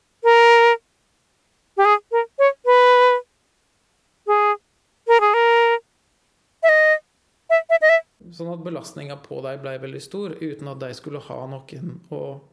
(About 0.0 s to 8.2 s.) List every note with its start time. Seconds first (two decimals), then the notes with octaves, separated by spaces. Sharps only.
0.24 A#4
1.77 G4
1.85 G#4
2.12 A#4
2.39 C#5
2.66 B4
4.27 G#4
5.08 A#4
5.21 G#4
5.34 A#4
6.63 E5
6.69 D#5
7.50 E5
7.70 E5
7.82 D#5
7.89 E5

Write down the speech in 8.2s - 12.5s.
Sånn at belastninga på deg ble veldig stor, uten at de skulle ha noen å,